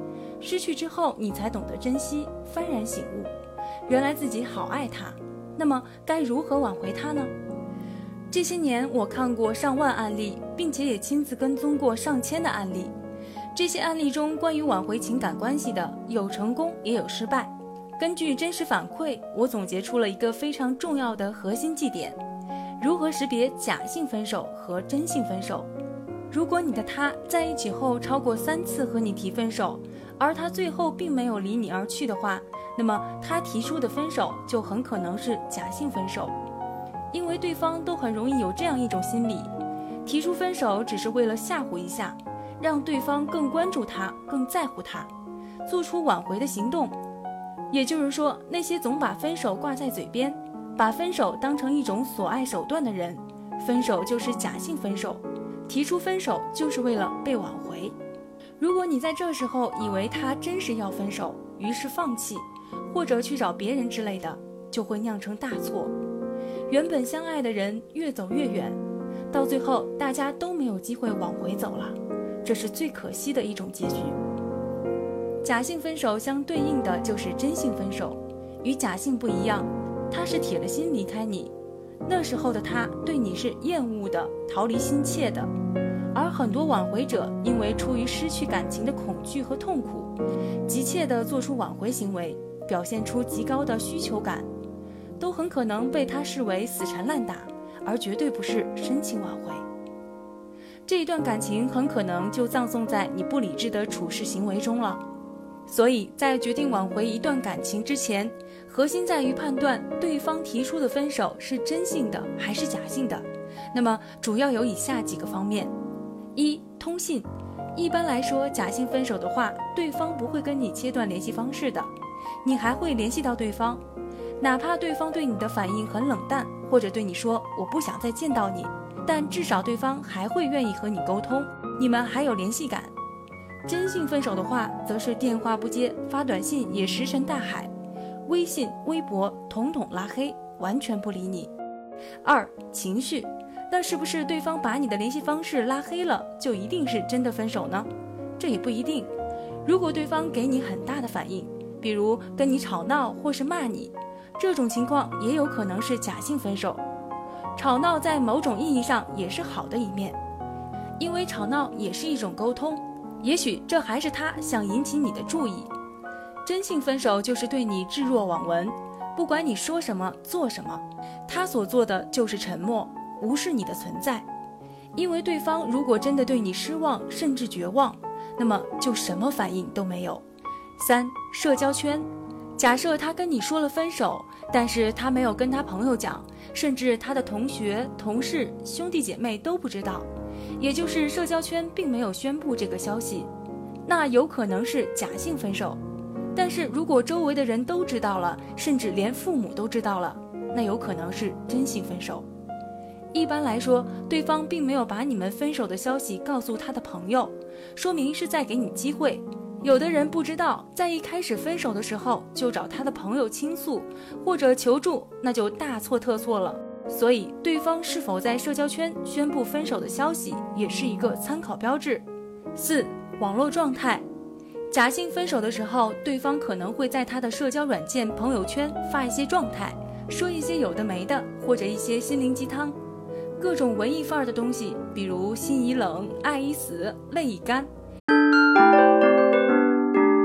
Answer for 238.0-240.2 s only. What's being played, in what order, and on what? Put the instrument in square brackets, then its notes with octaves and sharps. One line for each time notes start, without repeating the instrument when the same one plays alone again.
[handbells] D4 A4 G6
F6
A3 E4 G4 G5
D5
C5
A3 C4 G4 D5
C5
B4
B3 D4 G4
A3 D4 G4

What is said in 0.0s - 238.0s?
失去之后，你才懂得珍惜，幡然醒悟，原来自己好爱他。那么该如何挽回他呢？这些年我看过上万案例，并且也亲自跟踪过上千的案例。这些案例中，关于挽回情感关系的，有成功也有失败。根据真实反馈，我总结出了一个非常重要的核心绩点：如何识别假性分手和真性分手。如果你的他在一起后超过三次和你提分手，而他最后并没有离你而去的话，那么他提出的分手就很可能是假性分手，因为对方都很容易有这样一种心理：提出分手只是为了吓唬一下。让对方更关注他，更在乎他，做出挽回的行动。也就是说，那些总把分手挂在嘴边，把分手当成一种所爱手段的人，分手就是假性分手，提出分手就是为了被挽回。如果你在这时候以为他真是要分手，于是放弃，或者去找别人之类的，就会酿成大错。原本相爱的人越走越远，到最后大家都没有机会往回走了。这是最可惜的一种结局。假性分手相对应的就是真性分手，与假性不一样，他是铁了心离开你，那时候的他对你是厌恶的、逃离心切的。而很多挽回者因为出于失去感情的恐惧和痛苦，急切地做出挽回行为，表现出极高的需求感，都很可能被他视为死缠烂打，而绝对不是深情挽回。这一段感情很可能就葬送在你不理智的处事行为中了，所以在决定挽回一段感情之前，核心在于判断对方提出的分手是真性的还是假性的。那么主要有以下几个方面：一、通信。一般来说，假性分手的话，对方不会跟你切断联系方式的，你还会联系到对方，哪怕对方对你的反应很冷淡，或者对你说我不想再见到你。但至少对方还会愿意和你沟通，你们还有联系感。真性分手的话，则是电话不接，发短信也石沉大海，微信、微博统统拉黑，完全不理你。二情绪，那是不是对方把你的联系方式拉黑了，就一定是真的分手呢？这也不一定。如果对方给你很大的反应，比如跟你吵闹或是骂你，这种情况也有可能是假性分手。吵闹在某种意义上也是好的一面，因为吵闹也是一种沟通。也许这还是他想引起你的注意。真性分手就是对你置若罔闻，不管你说什么做什么，他所做的就是沉默，无视你的存在。因为对方如果真的对你失望甚至绝望，那么就什么反应都没有。三、社交圈，假设他跟你说了分手，但是他没有跟他朋友讲。甚至他的同学、同事、兄弟姐妹都不知道，也就是社交圈并没有宣布这个消息，那有可能是假性分手。但是如果周围的人都知道了，甚至连父母都知道了，那有可能是真性分手。一般来说，对方并没有把你们分手的消息告诉他的朋友，说明是在给你机会。有的人不知道，在一开始分手的时候就找他的朋友倾诉或者求助，那就大错特错了。所以，对方是否在社交圈宣布分手的消息，也是一个参考标志。四、网络状态，假性分手的时候，对方可能会在他的社交软件朋友圈发一些状态，说一些有的没的，或者一些心灵鸡汤，各种文艺范儿的东西，比如心已冷、爱已死、泪已干，